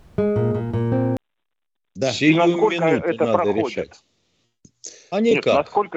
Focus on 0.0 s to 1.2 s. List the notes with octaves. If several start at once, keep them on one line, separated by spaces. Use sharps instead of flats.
G#3
A#2
A#2
A#2
C4